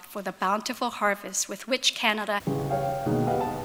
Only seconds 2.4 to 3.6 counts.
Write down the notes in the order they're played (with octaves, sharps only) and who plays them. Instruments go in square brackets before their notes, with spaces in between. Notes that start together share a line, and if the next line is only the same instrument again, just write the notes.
[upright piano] A1 C#3
C#5 F5 G5
B2 D#3 G#3 A#3
G4 B4 D#5 F5 F#5
A5